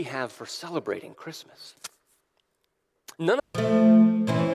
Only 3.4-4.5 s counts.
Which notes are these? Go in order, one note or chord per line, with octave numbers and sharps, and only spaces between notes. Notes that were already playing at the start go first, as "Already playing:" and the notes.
F3 A3
E3 C4 C#4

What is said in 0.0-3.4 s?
have for celebrating Christmas. None